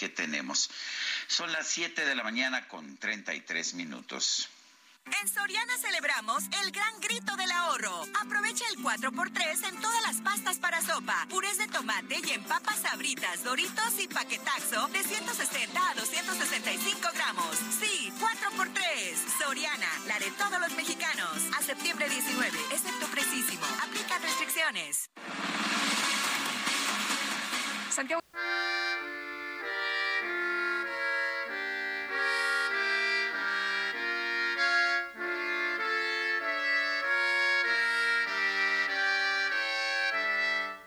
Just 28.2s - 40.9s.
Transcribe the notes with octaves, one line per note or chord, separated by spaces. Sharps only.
F4 A#4 D5 G5
D4 F4 A4
E4 G4 A#4 D5
A3 C#4 F4
E4 A#4 C#5
A#3 D4 G4
C#4 G4 A#4 C#5
A#3 E4 G4
G3 C#4 E4 G4 A#4
A#3 C#4 F4 A#4
C#4 F4 C#5 F5
A3 D4 F4 C#5
C#4 F4 A4
D4 A4 C#5 E5
F4 A#4 C#5
A#3 E4 A#4
G3 D4 G4 A#4 E5
C#4 G4 D5 G5
E4 A4 C#5 G5
G3 D4 A4 E5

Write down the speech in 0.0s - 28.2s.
que tenemos. Son las 7 de la mañana con 33 minutos. En Soriana celebramos el gran grito del ahorro. Aprovecha el 4x3 en todas las pastas para sopa, purés de tomate y en papas sabritas, doritos y paquetaxo de 160 a 265 gramos. Sí, 4x3. Soriana, la de todos los mexicanos. A septiembre 19, excepto precisísimo. Aplica restricciones. Santiago